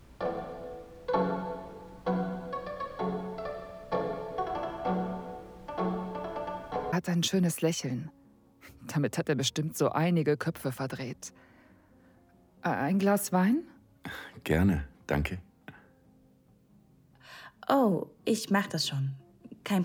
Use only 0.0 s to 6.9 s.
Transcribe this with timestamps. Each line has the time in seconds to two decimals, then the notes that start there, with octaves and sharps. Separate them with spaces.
0.21 A2 E3 B3 D5
1.09 B4
1.14 F#2 C#3 E3 A3 A4
2.07 F#2 E3 B3 B4
2.53 C#5
2.67 D5
2.80 C#5
2.99 C#3 F#3 A3
3.38 E5
3.45 D5
3.92 C#3 E3 A3 D5
4.38 F#4
4.47 E4
4.55 D4
4.63 E4
4.85 A2 F#3 B3 D4
5.68 D4
5.78 A2 F#3 A3 E4
6.15 D4
6.24 E4
6.36 D4
6.47 D4
6.72 D3 G#3 B3